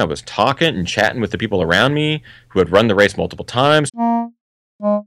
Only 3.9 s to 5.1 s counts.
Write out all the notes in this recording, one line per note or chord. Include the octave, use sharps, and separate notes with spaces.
A#3
G#3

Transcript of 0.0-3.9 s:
I was talking and chatting with the people around me who had run the race multiple times.